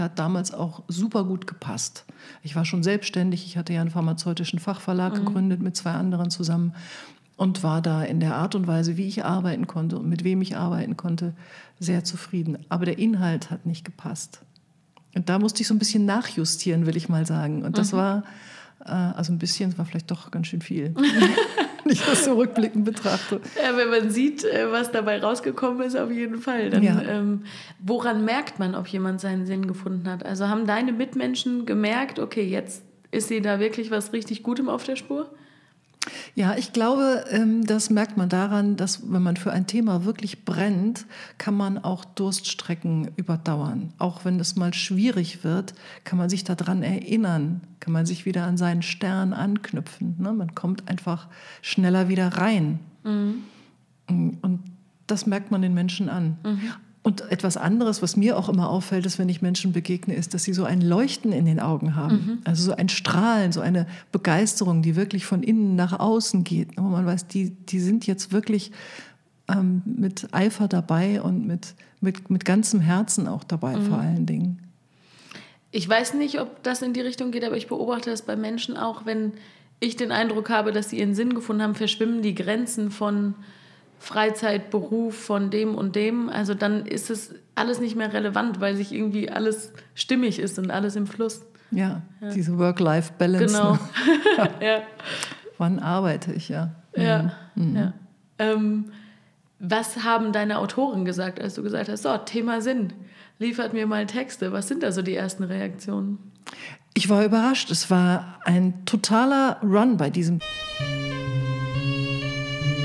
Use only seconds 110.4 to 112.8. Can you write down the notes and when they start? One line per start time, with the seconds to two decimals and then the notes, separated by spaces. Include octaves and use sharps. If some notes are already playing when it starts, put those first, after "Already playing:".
Already playing: D#5
110.80 C#3 D5
111.11 C5
111.27 C3
111.43 C5
111.75 C#3 C#5
112.21 D5
112.61 D3
112.69 C#3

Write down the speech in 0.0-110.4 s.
hat damals auch super gut gepasst. Ich war schon selbstständig, ich hatte ja einen pharmazeutischen Fachverlag mhm. gegründet mit zwei anderen zusammen und war da in der Art und Weise, wie ich arbeiten konnte und mit wem ich arbeiten konnte, sehr zufrieden. Aber der Inhalt hat nicht gepasst. Und da musste ich so ein bisschen nachjustieren, will ich mal sagen. Und das mhm. war, also ein bisschen, war vielleicht doch ganz schön viel. wenn ich das so rückblickend betrachte. Ja, wenn man sieht, äh, was dabei rausgekommen ist, auf jeden Fall. Dann, ja. ähm, woran merkt man, ob jemand seinen Sinn gefunden hat? Also haben deine Mitmenschen gemerkt, okay, jetzt ist sie da wirklich was richtig Gutem auf der Spur? Ja, ich glaube, ähm, das merkt man daran, dass wenn man für ein Thema wirklich brennt, kann man auch Durststrecken überdauern. Auch wenn es mal schwierig wird, kann man sich daran erinnern, kann man sich wieder an seinen Stern anknüpfen. Ne? Man kommt einfach schneller wieder rein. Mhm. Und das merkt man den Menschen an. Mhm. Und etwas anderes, was mir auch immer auffällt, ist, wenn ich Menschen begegne, ist, dass sie so ein Leuchten in den Augen haben. Mhm. Also so ein Strahlen, so eine Begeisterung, die wirklich von innen nach außen geht. Wo man weiß, die, die sind jetzt wirklich ähm, mit Eifer dabei und mit, mit, mit ganzem Herzen auch dabei, mhm. vor allen Dingen. Ich weiß nicht, ob das in die Richtung geht, aber ich beobachte das bei Menschen auch, wenn ich den Eindruck habe, dass sie ihren Sinn gefunden haben, verschwimmen die Grenzen von Freizeit, Beruf von dem und dem, also dann ist es alles nicht mehr relevant, weil sich irgendwie alles stimmig ist und alles im Fluss. Ja, ja. diese Work-Life-Balance. Genau. Ne? ja. Wann arbeite ich, ja. Ja. Mhm. ja. Ähm, was haben deine Autoren gesagt, als du gesagt hast, so, Thema Sinn, liefert mir mal Texte. Was sind da so die ersten Reaktionen? Ich war überrascht. Es war ein totaler Run bei diesem